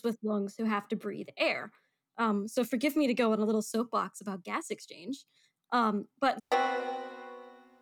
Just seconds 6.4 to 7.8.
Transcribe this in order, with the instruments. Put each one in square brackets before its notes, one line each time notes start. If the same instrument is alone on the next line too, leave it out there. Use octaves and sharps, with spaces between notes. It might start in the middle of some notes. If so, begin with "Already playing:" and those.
[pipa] B3 C4 F#4